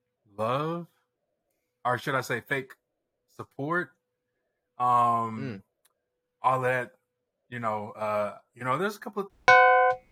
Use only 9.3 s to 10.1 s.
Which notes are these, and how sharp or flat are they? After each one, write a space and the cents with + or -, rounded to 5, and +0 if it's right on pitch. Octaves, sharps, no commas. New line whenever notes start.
C5 -40 F#5 +0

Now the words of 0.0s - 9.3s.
love, or should I say, fake support. Um, Mm. all that, you know, uh, you know, there's a couple of